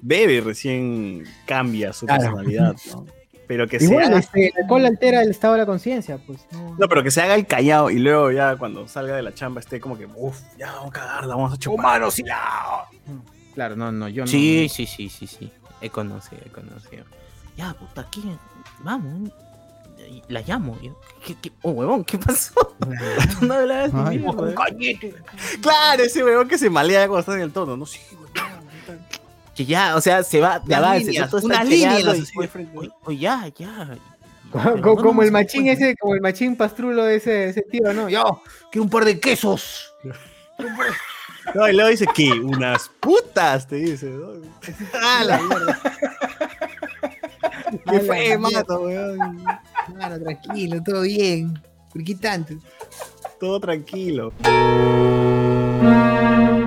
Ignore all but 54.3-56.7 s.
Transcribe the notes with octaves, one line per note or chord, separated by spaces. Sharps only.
B2 F#4 A4 A#4 G#5
A#3 D#5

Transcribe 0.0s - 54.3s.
bebe recién cambia su Claro. personalidad, ¿no? Pero que se Igual, haga, este, el alcohol altera el estado de la conciencia, pues. No, no, pero que se haga el callado y luego ya cuando salga de la chamba esté como que, uff, ya vamos a cagarla, vamos a chupar. ¡Humanos Claro, no, no, yo no. Sí, sí, sí, sí, sí. He conocido, he conocido. Ya, puta, aquí, vamos. La llamo. Yo, ¿qué, qué? Oh, huevón, ¿qué pasó? no hablabas Ay, huevón. Claro, ese weón que se malea cuando está en el tono, ¿no? Sí, weón, puta. Que ya, o sea, se va de avance. Oye, oye, ya, ya. Como, como el machín ese, como el machín pastrulo de ese, ese tío, ¿no? Yo, quiero un par de quesos. No, y luego dice que unas putas, te dice, ¿no? ¡Ah, la mierda! ¡Qué mierda. mato, weón! Claro, tranquilo, todo bien. ¿Por qué tanto? Todo tranquilo,